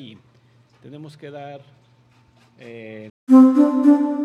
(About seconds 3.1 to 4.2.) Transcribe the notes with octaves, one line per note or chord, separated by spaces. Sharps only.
C4
D4
D4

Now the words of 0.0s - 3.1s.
y tenemos que dar eh,